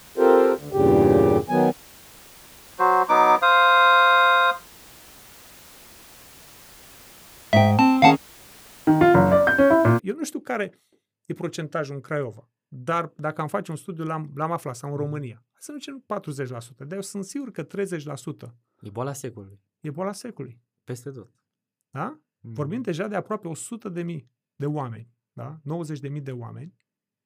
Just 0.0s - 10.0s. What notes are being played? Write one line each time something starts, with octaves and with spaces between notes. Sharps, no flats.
C4 F4 G4 A4 A#4 C5
D2
E2 G2 A#2 C#3 G4
D#3 F#3 B3 G#5
F#3 F#4 C5
F#3 B3 D#4 D6
C5 F5 D#6
G#2 E5 G5
C4 A5
D#3 C#4 G#4 F5 F#5 A5
D#3
F4
F#1
D5
G6
C#4
E4
A#2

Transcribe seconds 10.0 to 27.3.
eu nu știu care e procentajul în Craiova, dar dacă am face un studiu, l-am, l-am aflat, sau în România. Hai să nu zicem 40%, dar eu sunt sigur că 30% E boala secolului. e boala secolului. Peste tot. Da? Mhm. Vorbim deja de aproape 100 de mii de oameni, da? 90 de mii de oameni